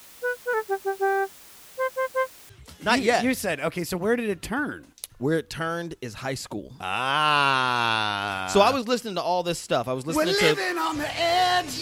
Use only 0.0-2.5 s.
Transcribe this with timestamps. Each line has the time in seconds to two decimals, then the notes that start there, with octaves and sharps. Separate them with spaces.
0.22 B4
0.46 B4
0.53 A4
0.69 G4
0.85 G4
1.00 G4
1.78 C5
1.96 C5
2.14 C5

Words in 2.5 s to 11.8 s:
not You- yet. You said okay. So where did it turn? Where it turned is high school. Ah. So I was listening to all this stuff. I was listening We're listening to. living on the edge.